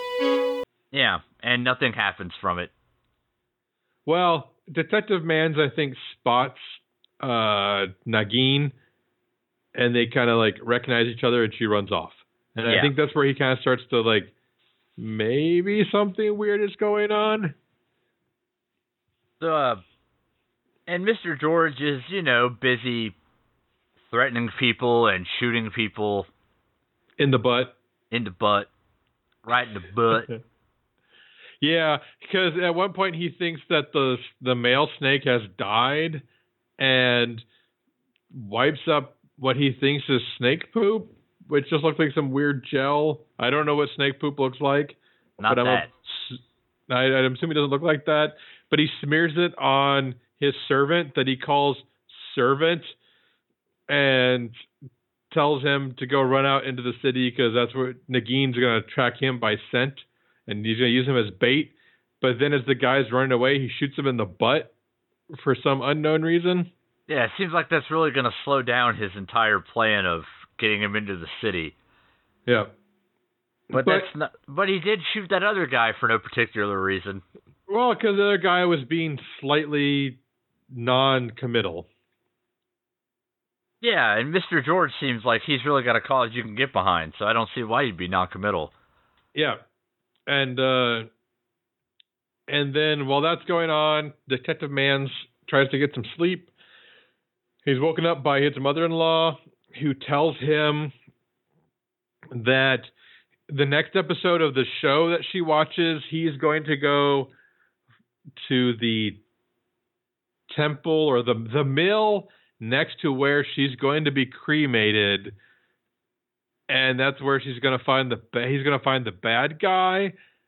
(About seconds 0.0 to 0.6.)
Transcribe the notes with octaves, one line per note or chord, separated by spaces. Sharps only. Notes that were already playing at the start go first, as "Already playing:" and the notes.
Already playing: B4
C#4 G#4